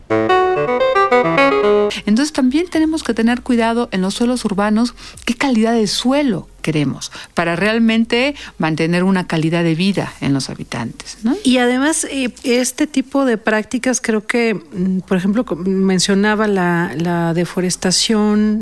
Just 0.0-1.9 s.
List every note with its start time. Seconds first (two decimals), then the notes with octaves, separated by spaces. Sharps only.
0.10 A2
0.29 F#4
0.56 D3
0.67 B3
0.80 C5
0.95 G4
1.12 B3
1.24 E3
1.38 C#4
1.51 G#4
1.63 G#3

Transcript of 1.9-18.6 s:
Entonces también tenemos que tener cuidado en los suelos urbanos qué calidad de suelo queremos para realmente mantener una calidad de vida en los habitantes. ¿no? Y además, eh, este tipo de prácticas creo que, mm, por ejemplo, mencionaba la, deforestación,